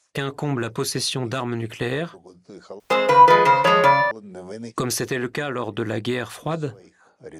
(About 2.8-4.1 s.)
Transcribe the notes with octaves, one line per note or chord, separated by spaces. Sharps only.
G#3 C4 C5
C#3 B4
F3 G#3 B4
C#3 C5
F3 G#3 C#5
C#3 D5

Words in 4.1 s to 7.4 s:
comme c'était le cas lors de la guerre froide,